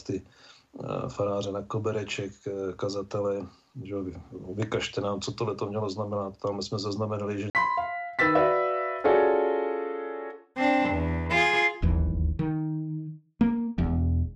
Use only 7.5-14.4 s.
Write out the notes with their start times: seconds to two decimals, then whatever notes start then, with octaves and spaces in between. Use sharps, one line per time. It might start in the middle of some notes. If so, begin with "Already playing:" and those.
7.55 B5 C6 B6
7.77 F5
8.19 D#3 B4 E6 A6 B6
8.35 F#4 B4 D5 E5 F5
9.04 C#4 F4 F#4 G#4 A4 D5
10.56 C4 D4
10.89 E2
11.30 F4 G#4
11.82 D1 G1 D#2 E3
12.39 D#3
13.41 A#3
13.78 E1 E2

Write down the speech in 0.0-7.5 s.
ty faráře na kobereček, kazatele, že vykažte nám, co tohle to mělo znamenat. Tam jsme zaznamenali, že